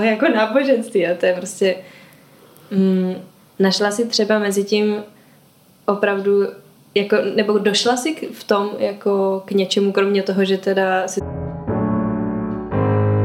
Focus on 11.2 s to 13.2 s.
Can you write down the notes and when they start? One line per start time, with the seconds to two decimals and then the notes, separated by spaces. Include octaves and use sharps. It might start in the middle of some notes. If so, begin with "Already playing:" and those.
Already playing: F1 E2 C#3
11.68 A#1 A2 F#3 A3 D4
12.71 G#1 G#2 D#3 G#3 C4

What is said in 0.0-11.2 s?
jako náboženství a to je prostě mm, našla si třeba mezi tím opravdu jako, nebo došla si k, v tom jako k něčemu, kromě toho, že teda si